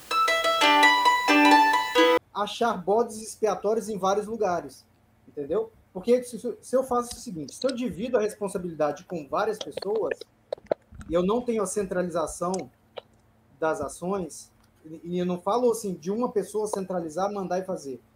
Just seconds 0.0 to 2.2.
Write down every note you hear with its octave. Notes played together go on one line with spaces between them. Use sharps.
E6
E5
E5
D4 G4 A5
B5
B5
D4 G4 A5
B5
A5
B5
B3 E4 A4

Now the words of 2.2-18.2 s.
achar bodes expiatórios em vários lugares, entendeu? Porque se, se eu faço o seguinte, se eu divido a responsabilidade com várias pessoas e eu não tenho a centralização das ações, e eu não falo assim de uma pessoa centralizar, mandar e fazer,